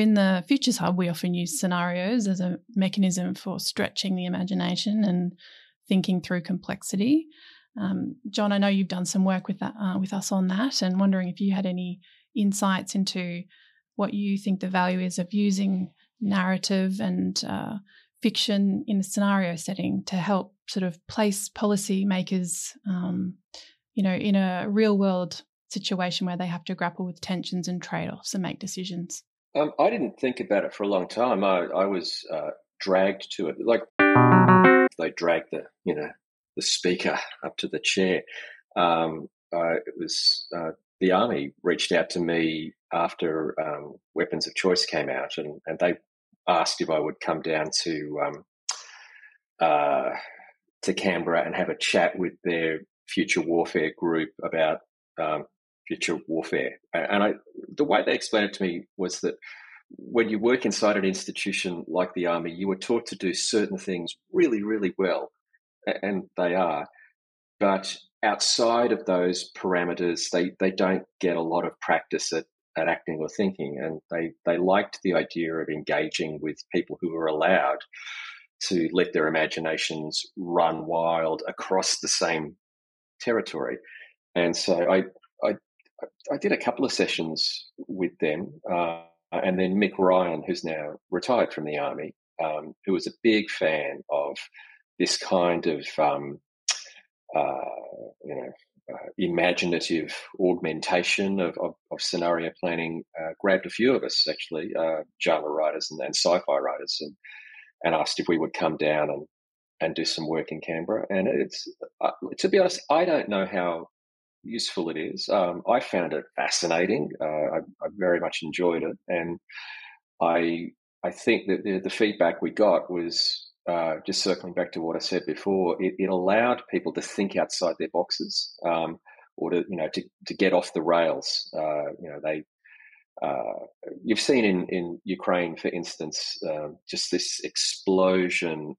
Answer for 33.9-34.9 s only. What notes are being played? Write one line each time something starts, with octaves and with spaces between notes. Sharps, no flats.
D4 G4
B2
F#3
F#3
C4 F#4